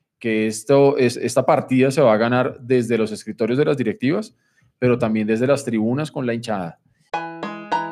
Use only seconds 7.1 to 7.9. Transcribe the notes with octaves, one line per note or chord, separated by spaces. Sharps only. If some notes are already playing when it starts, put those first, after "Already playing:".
E3 G#5
G#3
E3 A#5